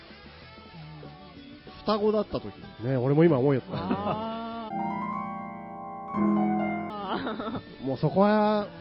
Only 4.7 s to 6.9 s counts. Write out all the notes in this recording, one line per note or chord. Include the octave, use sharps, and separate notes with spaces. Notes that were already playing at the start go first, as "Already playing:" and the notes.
Already playing: A#1 G#2 E3 F5 G5
A#5
B5
C6
C#6
C#6
G#1 G#2 E3 C6
F#5
F5